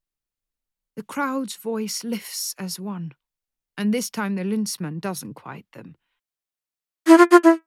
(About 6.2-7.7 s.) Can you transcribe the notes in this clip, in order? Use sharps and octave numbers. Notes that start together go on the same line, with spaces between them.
E4
F4
F4
E4